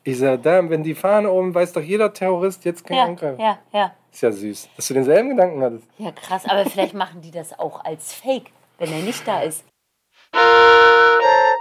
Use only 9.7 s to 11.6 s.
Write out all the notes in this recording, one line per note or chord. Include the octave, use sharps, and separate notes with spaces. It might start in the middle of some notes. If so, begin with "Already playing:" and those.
F4 A#4 E6 F#6
A4 C5 C#5 A#5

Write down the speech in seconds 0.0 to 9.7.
Ich sage, da, wenn die Fahne oben, weiß doch jeder Terrorist, jetzt kann ich Ja, angreifen. ja, ja. Ist ja süß. Dass du denselben Gedanken hattest. Ja, krass. Aber vielleicht machen die das auch als Fake, wenn er nicht da ist.